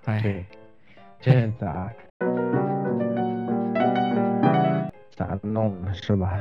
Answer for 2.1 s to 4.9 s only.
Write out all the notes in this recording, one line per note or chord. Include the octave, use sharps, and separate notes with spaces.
B2 F#3 B4
A#4
C#3 G3 F#4
G4
A#2 F#3 B4
D5
A#2 F#3 F#5
A#2 G3
E5
B2 G3 F#5
F#5
A#2
G3
C#3 E3 G3 G5
F#5
E5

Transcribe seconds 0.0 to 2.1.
哎，对，这咋